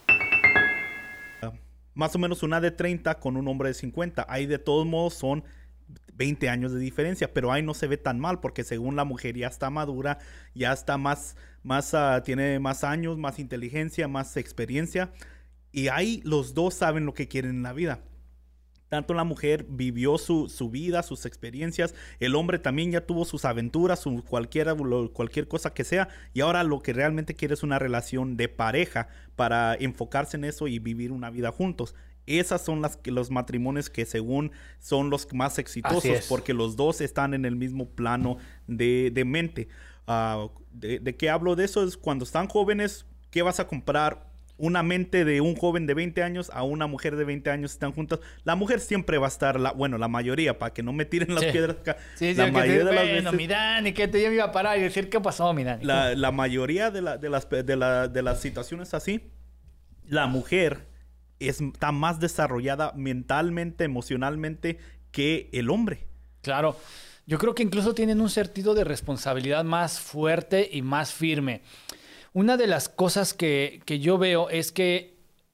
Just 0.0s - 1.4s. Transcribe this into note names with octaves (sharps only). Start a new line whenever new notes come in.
E7
C#7
E7
C7
G#6